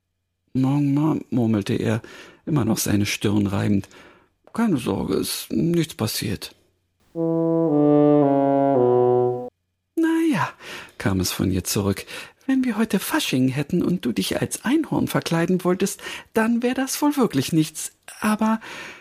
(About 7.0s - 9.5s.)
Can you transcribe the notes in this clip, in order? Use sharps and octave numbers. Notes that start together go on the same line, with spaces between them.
E3
D3
C#3
B2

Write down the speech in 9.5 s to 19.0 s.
Na ja, kam es von ihr zurück. Wenn wir heute Fasching hätten und du dich als Einhorn verkleiden wolltest, dann wäre das wohl wirklich nichts. Aber